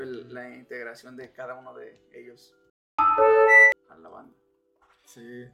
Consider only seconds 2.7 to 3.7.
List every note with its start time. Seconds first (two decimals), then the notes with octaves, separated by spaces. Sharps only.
2.98 A5 D#6 E6
3.18 A4 C#5
3.48 B6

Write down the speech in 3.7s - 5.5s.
a la banda. Sí,